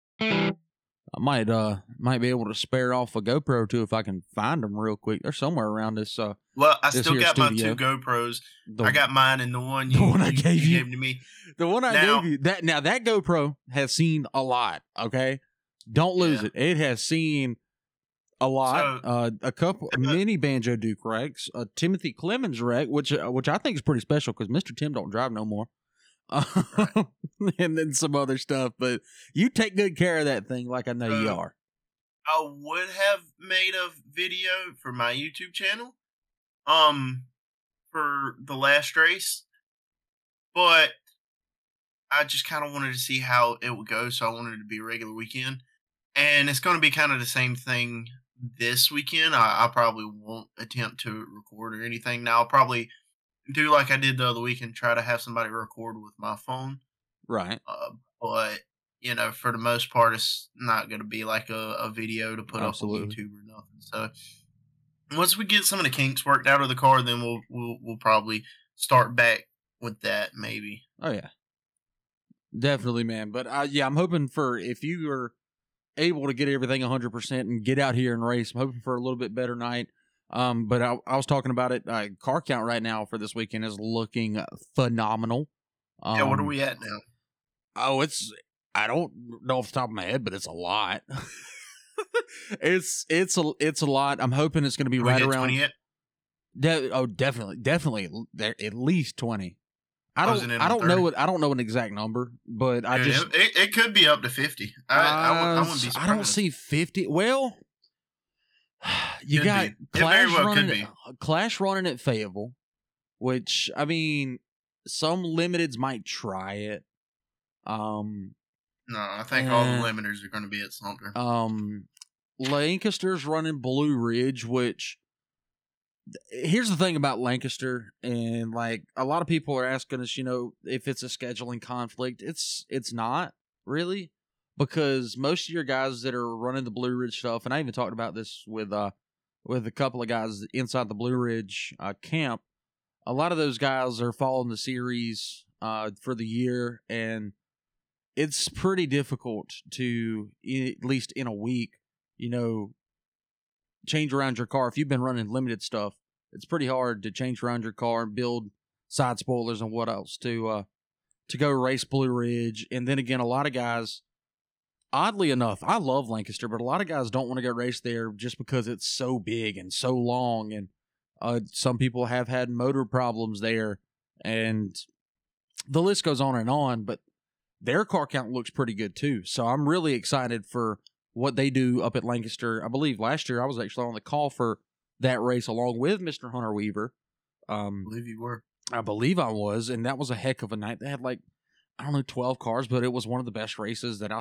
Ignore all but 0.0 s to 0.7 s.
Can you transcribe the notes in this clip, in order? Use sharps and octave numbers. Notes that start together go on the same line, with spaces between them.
A3
E3 G3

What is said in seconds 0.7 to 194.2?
I might uh might be able to spare off a GoPro too if I can find them real quick. They're somewhere around this. Uh, Well, I still got studio. my two GoPros. the, I got mine and the one The one I you- gave you? gave to me. The one I Now- gave you that now that GoPro has seen a lot. Okay, don't lose Yeah. it. It has seen a lot. So- uh, a couple mini banjo Duke wrecks, a Timothy Clemens wreck, which uh, which I think is pretty special because Mister Tim don't drive no more. and then some other stuff, but you take good care of that thing, like I know you Uh, are. I would have made a video for my YouTube channel, um, for the last race, but I just kind of wanted to see how it would go, so I wanted it to be a regular weekend, and it's going to be kind of the same thing this weekend. I, I probably won't attempt to record or anything. Now I'll probably do like I did the other week and try to have somebody record with my phone. Right. Uh, but you know, for the most part, it's not going to be like a, a video to put Absolutely. up on YouTube or nothing. So once we get some of the kinks worked out of the car, then we'll we'll we'll probably start back with that. Maybe. Oh yeah, definitely, man. But uh, yeah, I'm hoping for if you are able to get everything 100 percent and get out here and race, I'm hoping for a little bit better night. Um, but I, I was talking about it. Uh, car count right now for this weekend is looking phenomenal. Um, yeah. What are we at now? Oh, it's I don't know off the top of my head, but it's a lot. it's it's a it's a lot. I'm hoping it's going to be Did right around. 20 yet? De- oh, definitely, definitely, there at least twenty. I don't. I don't know. 30? What, I don't know an exact number, but I just. it, it, could be up to fifty. I, I, would, I wouldn't be Uh, surprised. I don't see fifty. Well, you Could got be. Clash well running. Clash running at Fayetteville, which I mean, some limiteds might try it. Um, No, I think all the Uh, limiters are going to be at Sumter. um, Lancaster's running Blue Ridge, which here's the thing about Lancaster, and like a lot of people are asking us, you know, if it's a scheduling conflict. It's it's not really because most of your guys that are running the Blue Ridge stuff, and I even talked about this with uh with a couple of guys inside the Blue Ridge uh, camp. A lot of those guys are following the series uh, for the year, and it's pretty difficult to at least in a week, you know, change around your car. If you've been running limited stuff, it's pretty hard to change around your car and build side spoilers and what else to uh to go race Blue Ridge. And then again, a lot of guys oddly enough, I love Lancaster, but a lot of guys don't want to go race there just because it's so big and so long and uh some people have had motor problems there and the list goes on and on, but their car count looks pretty good too. So I'm really excited for what they do up at Lancaster. I believe last year I was actually on the call for that race along with Mr. Hunter Weaver. I Um, believe you were. I believe I was, and that was a heck of a night. They had like I don't know twelve cars, but it was one of the best races that I